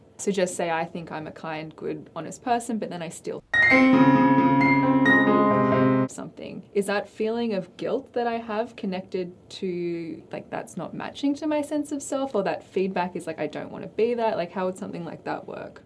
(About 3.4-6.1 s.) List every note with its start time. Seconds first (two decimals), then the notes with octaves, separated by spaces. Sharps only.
3.54 A#6
3.62 C7
3.70 C4 C#7
3.93 C#3
4.15 C#3
4.38 C#3
4.60 C#3 C7
4.83 C4
5.05 G#3 A#6
5.27 G#3
5.50 C3
5.72 C3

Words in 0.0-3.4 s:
So just say I think I'm a kind, good, honest person, but then I steal